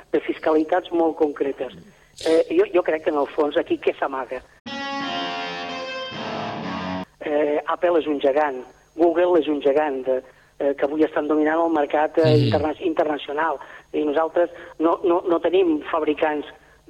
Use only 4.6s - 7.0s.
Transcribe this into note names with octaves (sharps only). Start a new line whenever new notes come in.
C#4
C4 F4
C5 C6
D#2 A2
F#2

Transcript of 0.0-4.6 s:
de fiscalitats molt concretes. Eh, jo, jo crec que en el fons aquí què s'amaga?